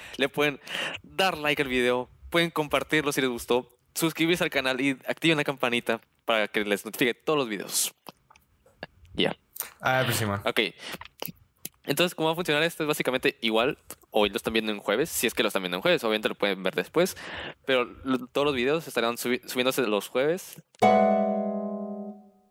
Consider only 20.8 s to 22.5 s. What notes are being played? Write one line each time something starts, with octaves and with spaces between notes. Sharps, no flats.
G3 G#3 B4 E5 F#5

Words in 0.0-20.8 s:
Le pueden dar like al video, pueden compartirlo si les gustó, suscribirse al canal y activen la campanita para que les notifique todos los videos. Ya. Ah, pues sí, man. Ok. Entonces, ¿cómo va a funcionar esto? Es básicamente igual. Hoy lo están viendo en jueves, si es que lo están viendo en jueves, obviamente lo pueden ver después. Pero lo- todos los videos estarán subi- subiéndose los jueves